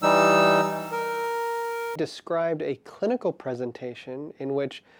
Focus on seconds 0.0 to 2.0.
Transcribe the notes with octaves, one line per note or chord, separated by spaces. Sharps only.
E3 G3 D#4 E6
A#4